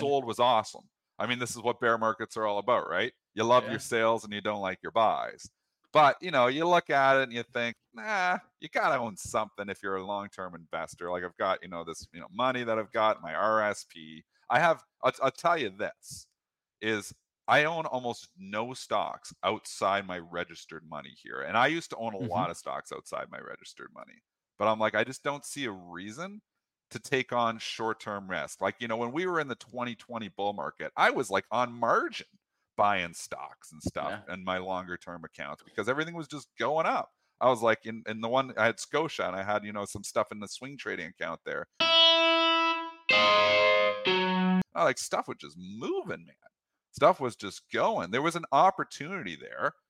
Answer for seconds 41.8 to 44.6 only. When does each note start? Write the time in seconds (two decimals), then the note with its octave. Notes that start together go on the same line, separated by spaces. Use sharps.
41.81 E4
43.11 C5 D#5
44.07 F#3